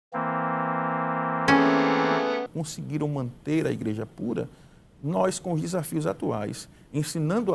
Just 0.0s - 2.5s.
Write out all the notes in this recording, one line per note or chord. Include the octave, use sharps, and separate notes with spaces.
E3 A#3 C4
A3 B3 C#4 G#4